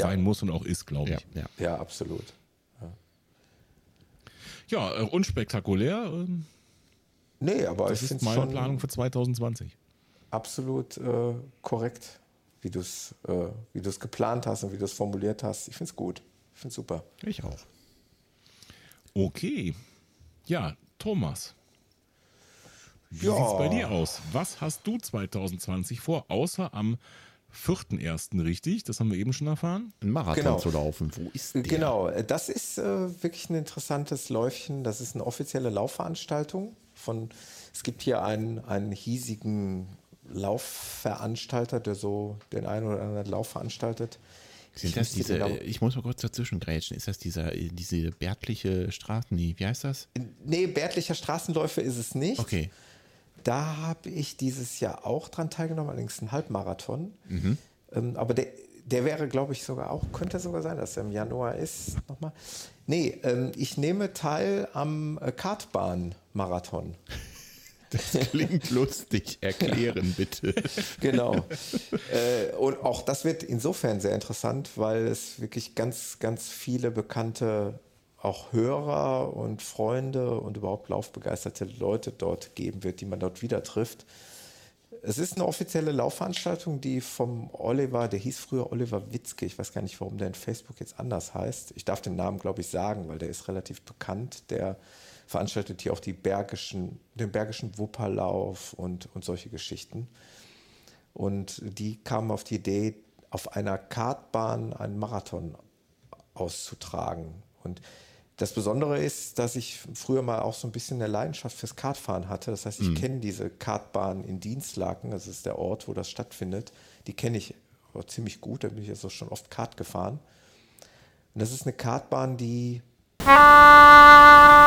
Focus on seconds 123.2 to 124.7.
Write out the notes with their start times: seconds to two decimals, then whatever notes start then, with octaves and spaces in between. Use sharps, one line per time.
123.27 C#4
123.36 D4
124.48 D4